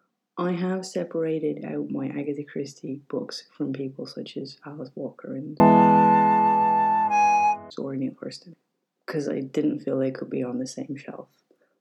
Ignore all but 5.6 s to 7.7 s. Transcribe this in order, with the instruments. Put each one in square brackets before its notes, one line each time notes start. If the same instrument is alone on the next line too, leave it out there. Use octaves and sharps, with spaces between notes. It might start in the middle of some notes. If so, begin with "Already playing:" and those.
Already playing: [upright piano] E3 G#3 B3 [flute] A5
[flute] G#5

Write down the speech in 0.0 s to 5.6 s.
I have separated out my Agatha Christie books from people such as Alice Walker and